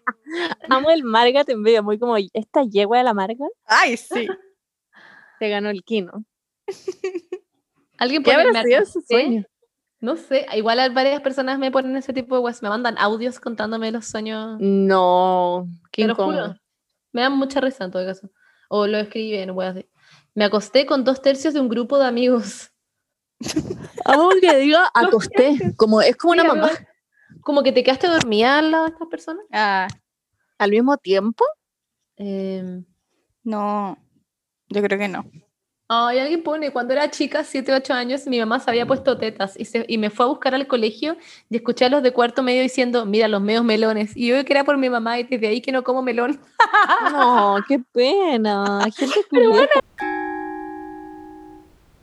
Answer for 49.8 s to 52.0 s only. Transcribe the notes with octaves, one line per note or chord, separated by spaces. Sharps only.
D#4 F#4 G5 G#5 G#6 A#6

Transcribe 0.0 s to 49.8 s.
Amo el Marga te muy como esta yegua de la Marga Ay, sí. te ganó el kino. Alguien ¿Qué pone, me sido acosté. sueño? No sé, igual varias personas me ponen ese tipo de webs, me mandan audios contándome los sueños. No, qué Te lo juro. Me dan mucha risa en todo caso. O lo escriben, weas así. Me acosté con dos tercios de un grupo de amigos. Amo que diga acosté, como es como una mamá. Como que te quedaste dormida al lado de estas personas. Ah, Al mismo tiempo, Eh, no. Yo creo que no. Ay, alguien pone, cuando era chica, 7, 8 años, mi mamá se había puesto tetas y, se- y me fue a buscar al colegio y escuché a los de cuarto medio diciendo, mira, los medios melones. Y yo que era por mi mamá y desde ahí que no como melón. no, qué pena. Gente.